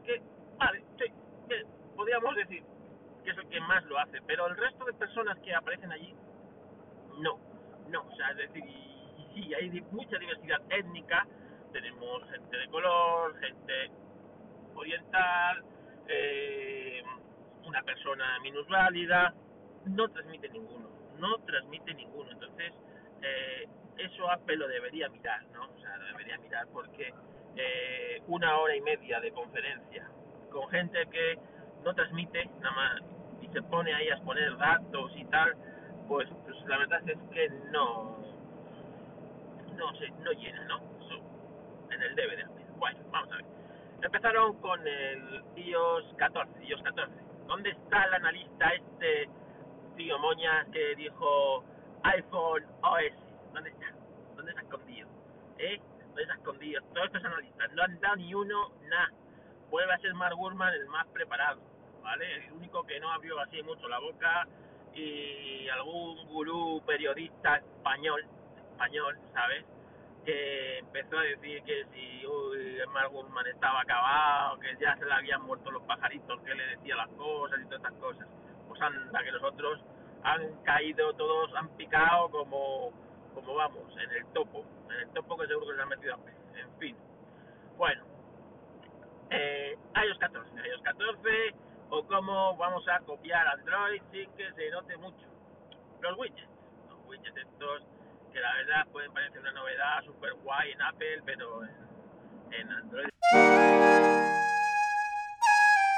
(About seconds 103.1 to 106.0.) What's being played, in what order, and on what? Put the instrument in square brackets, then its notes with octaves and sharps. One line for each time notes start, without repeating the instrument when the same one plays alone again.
[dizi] F5
[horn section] D#3 G3 A#3 [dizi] F#5
[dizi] G#5
G#5
G#5
A#5
G#5
G5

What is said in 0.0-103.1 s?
que, vale, sí, que podríamos decir que es el que más lo hace, pero el resto de personas que aparecen allí, no, no, o sea, es decir, y, sí, hay mucha diversidad étnica, tenemos gente de color, gente oriental, eh, una persona minusválida, no transmite ninguno, no transmite ninguno, entonces eh, eso Apple lo debería mirar, ¿no? O sea, lo debería mirar porque eh, una hora y media de conferencia con gente que no transmite nada más y se pone ahí a exponer datos y tal, pues, pues la verdad es que no, no se, no llena, ¿no? en el DVD. Bueno, vamos a ver. Empezaron con el iOS 14, iOS 14. ¿Dónde está el analista este tío Moña que dijo iPhone OS? ¿Dónde está? ¿Dónde ha escondido? ¿Eh? ¿Dónde ha escondido? Todos estos analistas no han dado ni uno, nada. Vuelve a ser Mark Gurman el más preparado, ¿vale? El único que no abrió así mucho la boca y algún gurú periodista español, español, ¿sabes? que empezó a decir que si uy, Gurman estaba acabado, que ya se le habían muerto los pajaritos, que le decía las cosas y todas estas cosas. Pues anda, que los otros han caído todos, han picado como, como vamos, en el topo, en el topo que seguro que se han metido a En fin. Bueno, eh, iOS 14, iOS 14, o cómo vamos a copiar Android sin que se note mucho. Los widgets, los widgets estos que la verdad pueden parecer una novedad super guay en Apple, pero en, Android